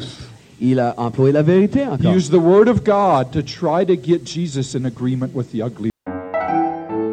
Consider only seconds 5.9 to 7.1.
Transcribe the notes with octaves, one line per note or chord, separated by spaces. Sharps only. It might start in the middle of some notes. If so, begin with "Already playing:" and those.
F#2
E5
F#5
E3 G5
A2 A4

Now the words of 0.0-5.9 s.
truth. Il a employé la vérité He encore. used the word of God to try to get Jesus in agreement with the ugly